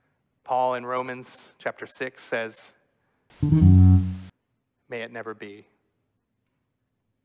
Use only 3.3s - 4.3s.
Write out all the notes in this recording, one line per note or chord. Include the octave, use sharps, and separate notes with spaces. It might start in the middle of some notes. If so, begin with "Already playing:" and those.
D3
D#3
F#2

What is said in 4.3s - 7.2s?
May it never be.